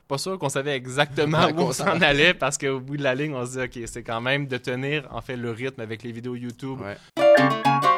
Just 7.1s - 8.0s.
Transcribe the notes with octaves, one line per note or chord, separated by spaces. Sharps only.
E4 D5 F5
C#3 G3 C4 G4 A4 F5
A3 E4
C#3 A#3 G#5
G3 F#4 G4 C5 F5